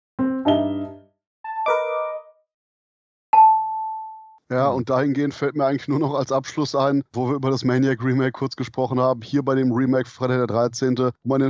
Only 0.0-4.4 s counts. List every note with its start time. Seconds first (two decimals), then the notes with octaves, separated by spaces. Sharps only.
0.19 C4
0.45 G2 D#4 G4 D#5 E5 G7
1.44 A5
1.66 A#4 B4 D#5 D6
3.33 A5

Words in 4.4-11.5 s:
Ja, und dahingehend fällt mir eigentlich nur noch als Abschluss ein, wo wir über das Maniac Remake kurz gesprochen haben, hier bei dem Remake Freitag der 13., wo man den